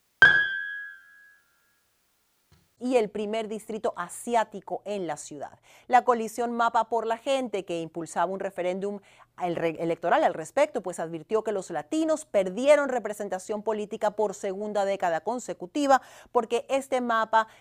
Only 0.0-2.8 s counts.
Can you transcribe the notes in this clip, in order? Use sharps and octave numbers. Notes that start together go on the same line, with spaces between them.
G6 G#6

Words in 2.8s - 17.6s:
y el primer distrito asiático en la ciudad. La coalición Mapa por la Gente, que impulsaba un referéndum electoral al respecto, pues advirtió que los latinos perdieron representación política por segunda década consecutiva porque este mapa